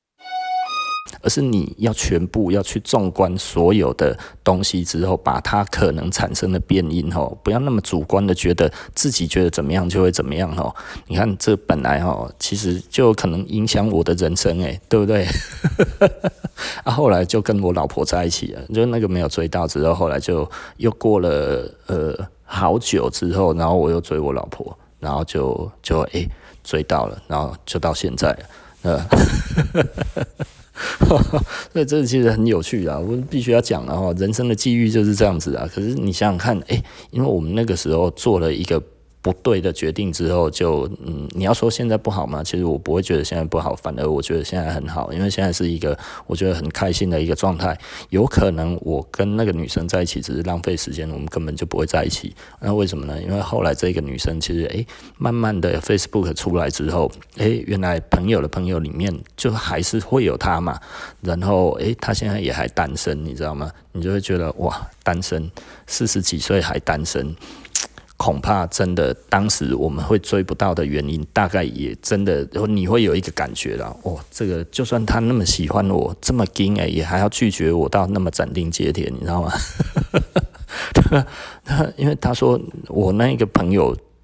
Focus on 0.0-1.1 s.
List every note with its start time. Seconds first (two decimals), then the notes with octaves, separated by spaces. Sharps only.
0.23 F#5
0.68 D#6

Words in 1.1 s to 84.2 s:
而是你要全部要去纵观所有的东西之后，把它可能产生的变因哈，不要那么主观的觉得自己觉得怎么样就会怎么样哈。你看这本来哈，其实就可能影响我的人生诶，对不对？啊，后来就跟我老婆在一起了，就那个没有追到，之后后来就又过了呃好久之后，然后我又追我老婆，然后就就诶、追到了，然后就到现在了，呃，所以这其实很有趣啊，我必须要讲了哈，人生的际遇就是这样子啊。可是你想想看，诶、因为我们那个时候做了一个。不对的决定之后就，嗯，你要说现在不好吗？其实我不会觉得现在不好，反而我觉得现在很好，因为现在是一个我觉得很开心的一个状态。有可能我跟那个女生在一起只是浪费时间，我们根本就不会在一起。那为什么呢？因为后来这个女生其实诶，慢慢的 Facebook 出来之后，诶，原来朋友的朋友里面就还是会有她嘛。然后诶，她现在也还单身，你知道吗？你就会觉得哇，单身四十几岁还单身。恐怕真的，当时我们会追不到的原因，大概也真的，你会有一个感觉了。哦，这个就算他那么喜欢我，这么硬哎，也还要拒绝我到那么斩钉截铁，你知道吗？他 因为他说我那个朋友，